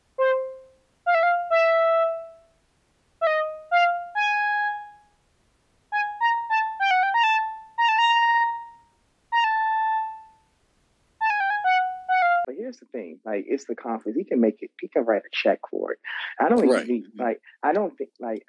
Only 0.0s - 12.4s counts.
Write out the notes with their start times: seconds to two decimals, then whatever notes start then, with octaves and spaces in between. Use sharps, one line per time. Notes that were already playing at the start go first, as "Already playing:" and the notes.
0.18 C5
1.06 F5
1.15 E5
1.23 F5
1.50 E5
3.21 E5
3.27 D#5
3.71 F5
4.15 G#5
5.92 G#5
6.21 A#5
6.50 A5
6.80 G5
6.91 F#5
7.03 G5
7.14 A#5
7.24 A5
7.78 A#5
7.89 A5
7.98 A#5
9.32 A#5
9.44 A5
11.21 A5
11.30 G#5
11.40 G5
11.50 G#5
11.64 F#5
12.08 F#5
12.22 F5